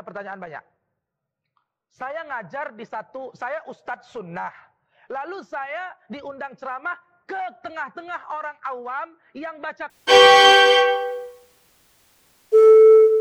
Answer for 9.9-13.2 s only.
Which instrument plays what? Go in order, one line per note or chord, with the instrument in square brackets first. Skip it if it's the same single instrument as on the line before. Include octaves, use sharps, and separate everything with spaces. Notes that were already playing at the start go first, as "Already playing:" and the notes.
[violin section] G4 B4 C#6 G6
[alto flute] A4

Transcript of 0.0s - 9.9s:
pertanyaan banyak. Saya ngajar di satu, saya ustadz sunnah. Lalu saya diundang ceramah ke tengah-tengah orang awam yang baca